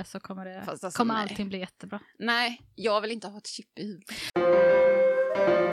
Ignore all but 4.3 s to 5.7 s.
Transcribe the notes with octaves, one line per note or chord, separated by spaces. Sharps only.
F3 C5
G3
G3
D#5
G3 D5
F3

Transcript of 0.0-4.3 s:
så kommer, det, Fast alltså, kommer nej. allting bli jättebra. Nej, jag vill inte ha ett chip i huvudet.